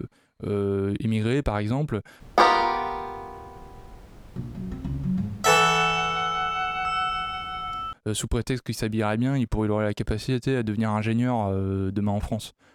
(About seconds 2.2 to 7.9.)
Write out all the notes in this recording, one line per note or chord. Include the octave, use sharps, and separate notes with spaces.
B3 F4 G4 A#4
A#1
F#2
C4
C#2
F#3
G#2
E3 A4 E5 F#5 E6 E7
E6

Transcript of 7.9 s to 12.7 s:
sous prétexte qu'il s'habillerait bien, il pourrait aurait la capacité à devenir ingénieur demain en France.